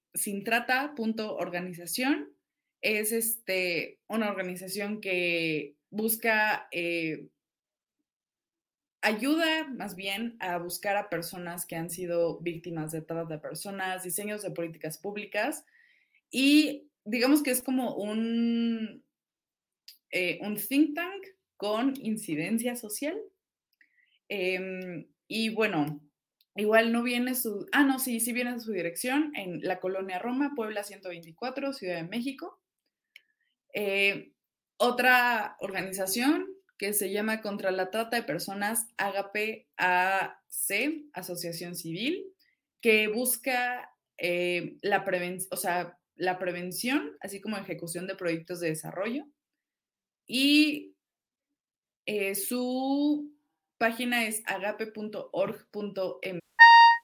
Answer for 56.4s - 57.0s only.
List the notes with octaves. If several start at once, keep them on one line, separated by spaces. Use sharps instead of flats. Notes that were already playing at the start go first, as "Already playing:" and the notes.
A#5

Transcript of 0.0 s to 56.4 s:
sintrata.organización. Es este, una organización que busca eh, ayuda más bien a buscar a personas que han sido víctimas de trata de personas, diseños de políticas públicas y digamos que es como un, eh, un think tank con incidencia social. Em, y bueno, Igual no viene su, ah, no, sí, sí viene su dirección en la colonia Roma, Puebla 124, Ciudad de México. Eh, otra organización que se llama Contra la Trata de Personas, Agape AC, Asociación Civil, que busca eh, la, o sea, la prevención, así como ejecución de proyectos de desarrollo. Y eh, su página es agape.org.mx.